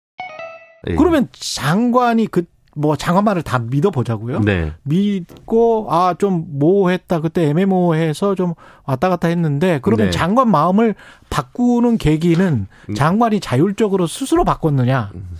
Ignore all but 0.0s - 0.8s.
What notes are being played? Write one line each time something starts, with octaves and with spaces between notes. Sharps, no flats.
F#5
D#5
E5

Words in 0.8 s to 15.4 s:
예. 그러면 장관이 그 뭐 장관 말을 다 믿어보자고요. 네. 믿고 아 좀 모호했다 그때 애매모호해서 좀 왔다 갔다 했는데 그러면 네. 장관 마음을 바꾸는 계기는 음. 장관이 자율적으로 스스로 바꿨느냐